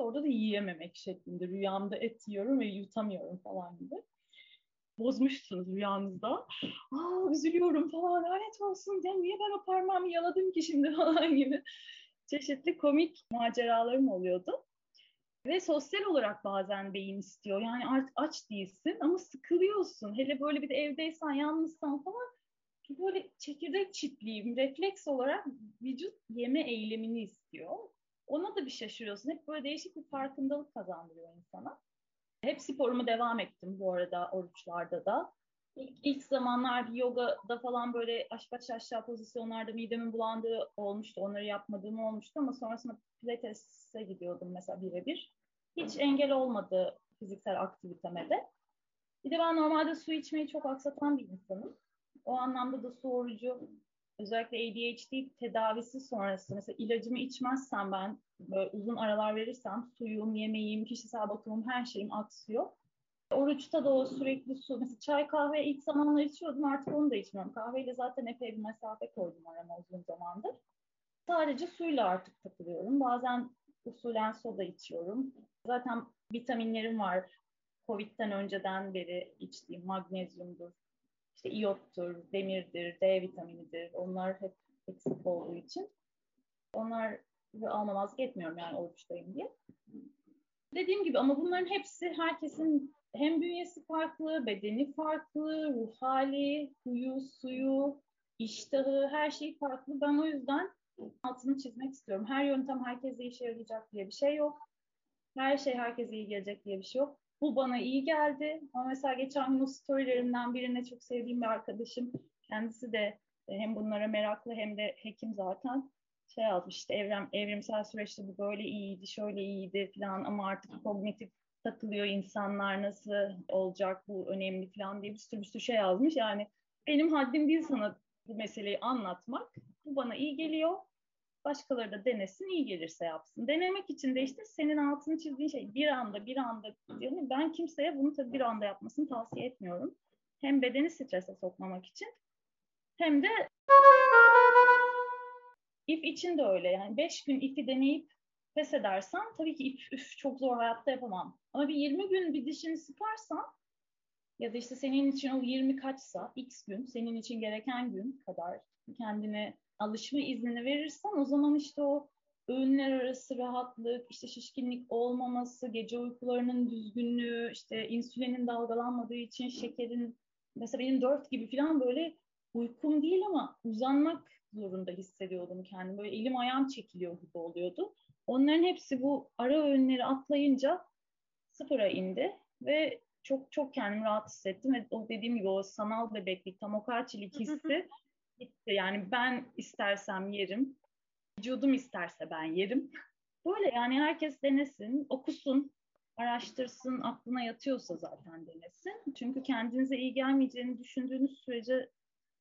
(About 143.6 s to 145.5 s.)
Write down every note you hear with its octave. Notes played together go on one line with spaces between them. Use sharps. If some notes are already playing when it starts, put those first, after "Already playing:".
C#5
C#5
C5
A#4
B4
B4
B4